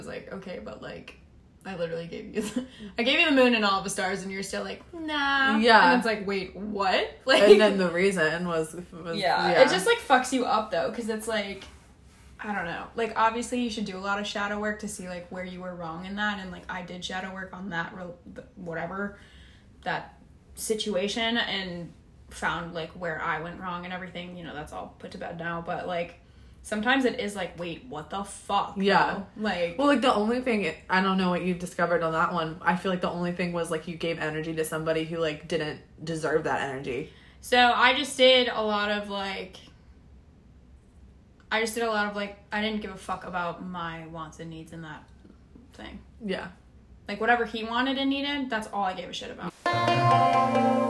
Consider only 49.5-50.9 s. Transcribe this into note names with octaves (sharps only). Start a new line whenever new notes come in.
F4
A#2
F4
C3
A#2
C4
A#2 C4
C4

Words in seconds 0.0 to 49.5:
was like, okay, but like, I literally gave you, the, I gave you the moon and all the stars, and you're still like, nah. Yeah. And it's like, wait, what? Like, And then the reason was, was yeah. it just like fucks you up though because it's like, I don't know. Like, obviously, you should do a lot of shadow work to see like where you were wrong in that, and like I did shadow work on that, rel- whatever, that situation, and found like where I went wrong and everything. You know, that's all put to bed now. But like, sometimes it is like, wait, what the fuck? Yeah. though? Like, Well, like the only thing I don't know what you discovered on that one. I feel like the only thing was like you gave energy to somebody who like didn't deserve that energy. So I just did a lot of like I just did a lot of like I didn't give a fuck about my wants and needs in that thing. Yeah, Like whatever he wanted and needed, that's all I gave a shit about.